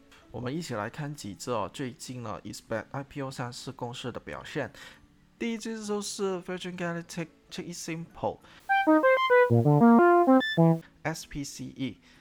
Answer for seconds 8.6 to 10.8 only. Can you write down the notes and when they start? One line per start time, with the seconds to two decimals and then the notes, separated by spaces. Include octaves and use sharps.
8.69 G5
8.87 D#4
9.03 C5
9.17 C6
9.30 B4
9.50 A#2
9.65 D3
9.81 A#3
9.99 F4
10.27 C4
10.40 A6
10.57 E3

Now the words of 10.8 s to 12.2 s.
SPCE。